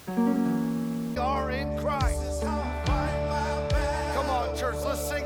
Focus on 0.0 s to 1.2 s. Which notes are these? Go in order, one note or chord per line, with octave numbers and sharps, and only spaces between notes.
F#3
A#3
C#4
A#3
E3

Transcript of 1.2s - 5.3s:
are in Christ. Come on, church, let's sing